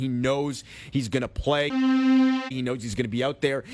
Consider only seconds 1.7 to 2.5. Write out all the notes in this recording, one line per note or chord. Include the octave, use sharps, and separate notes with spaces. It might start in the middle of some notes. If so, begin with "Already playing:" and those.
Already playing: C4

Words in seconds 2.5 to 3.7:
He knows he's going to be out there.